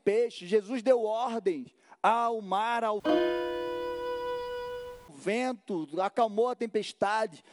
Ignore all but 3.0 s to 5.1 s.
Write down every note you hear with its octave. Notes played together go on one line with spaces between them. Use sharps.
D#4 F4 B4